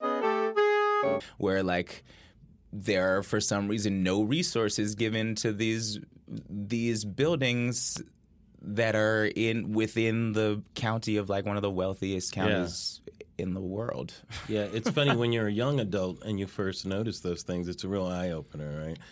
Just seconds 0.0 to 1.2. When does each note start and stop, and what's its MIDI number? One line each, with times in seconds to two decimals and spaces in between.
0.02 0.20 59
0.02 0.20 61
0.02 0.20 68
0.02 0.20 75
0.21 0.47 57
0.21 0.47 67
0.21 0.47 69
0.56 1.01 68
1.03 1.15 43
1.03 1.15 49
1.03 1.15 57
1.03 1.15 67
1.03 1.15 73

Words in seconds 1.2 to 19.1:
where like there are for some reason no resources given to these these buildings that are in within the county of like one of the wealthiest counties in the world. Yeah, it's funny when you're a young adult and you first notice those things. It's a real eye opener, right?